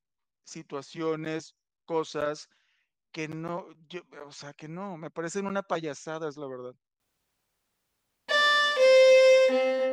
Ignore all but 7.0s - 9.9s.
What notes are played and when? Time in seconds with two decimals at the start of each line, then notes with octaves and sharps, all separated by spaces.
8.30 D5
8.78 C5
9.51 C4